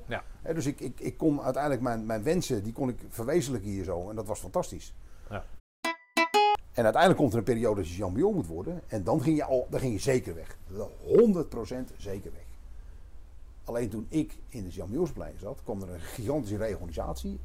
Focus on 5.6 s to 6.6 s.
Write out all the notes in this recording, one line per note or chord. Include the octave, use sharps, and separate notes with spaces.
E4
E4
G#4